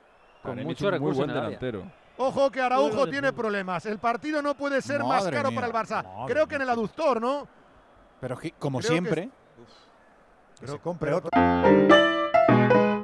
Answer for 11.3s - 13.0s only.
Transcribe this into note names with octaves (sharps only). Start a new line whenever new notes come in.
F2 F5
D3 D#3 G3 A#4 C5
E4 D5 A6 F#7
E5 F5
B2 G#3
G#3 B4